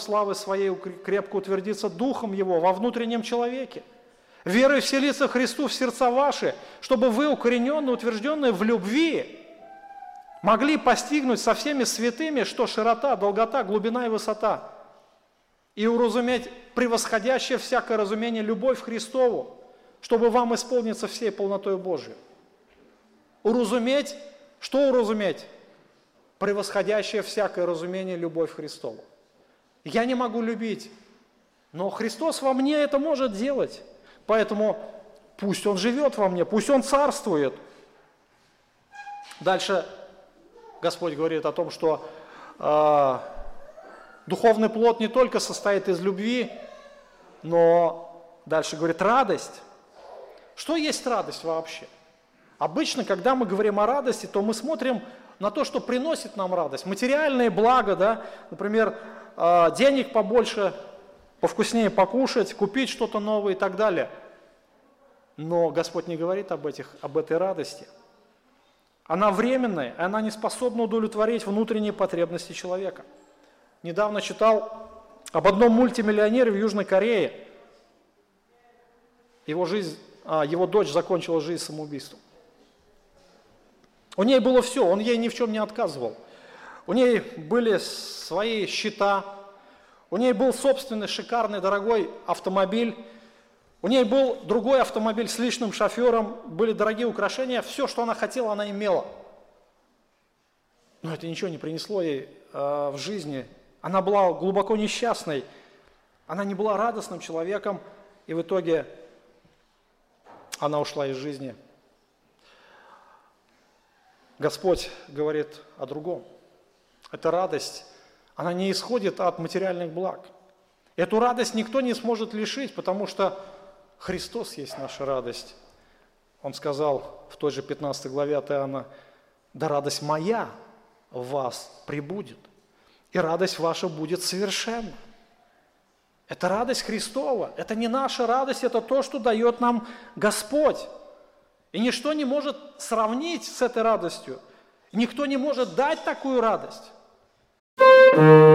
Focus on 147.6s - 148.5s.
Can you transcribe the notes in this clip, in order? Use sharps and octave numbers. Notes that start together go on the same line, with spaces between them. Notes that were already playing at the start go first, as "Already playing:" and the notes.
C5
D#3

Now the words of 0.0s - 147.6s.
славы своей крепко утвердиться Духом Его во внутреннем человеке, верой вселиться Христу в сердца ваши, чтобы вы, укорененные, утвержденные в любви, могли постигнуть со всеми святыми, что широта, долгота, глубина и высота, и уразуметь превосходящее всякое разумение любовь Христову, чтобы вам исполниться всей полнотой Божией. Уразуметь, что уразуметь? Превосходящее всякое разумение любовь Христову. Я не могу любить, но Христос во мне это может делать. Поэтому пусть Он живет во мне, пусть Он царствует. Дальше Господь говорит о том, что э, Духовный плод не только состоит из любви, но дальше говорит радость. Что есть радость вообще? Обычно, когда мы говорим о радости, то мы смотрим на то, что приносит нам радость. Материальные блага, да, например, а, денег побольше, повкуснее покушать, купить что-то новое и так далее. Но Господь не говорит об, этих, об этой радости. Она временная, она не способна удовлетворить внутренние потребности человека– недавно читал об одном мультимиллионере в Южной Корее. Его, жизнь, а, его дочь закончила жизнь самоубийством. У ней было все, он ей ни в чем не отказывал. У ней были свои счета, у ней был собственный шикарный дорогой автомобиль, у ней был другой автомобиль с личным шофером, были дорогие украшения, все, что она хотела, она имела. Но это ничего не принесло ей э, в жизни она была глубоко несчастной, она не была радостным человеком, и в итоге она ушла из жизни. Господь говорит о другом. Эта радость, она не исходит от материальных благ. Эту радость никто не сможет лишить, потому что Христос есть наша радость. Он сказал в той же 15 главе от Иоанна, «Да радость моя в вас прибудет» и радость ваша будет совершенна. Это радость Христова, это не наша радость, это то, что дает нам Господь. И ничто не может сравнить с этой радостью. Никто не может дать такую радость.